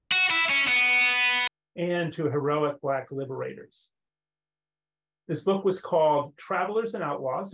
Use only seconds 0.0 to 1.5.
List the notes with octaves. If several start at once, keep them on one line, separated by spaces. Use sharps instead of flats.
F#4
E4
C#4
B3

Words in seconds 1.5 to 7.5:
and to heroic Black liberators. This book was called Travelers and Outlaws.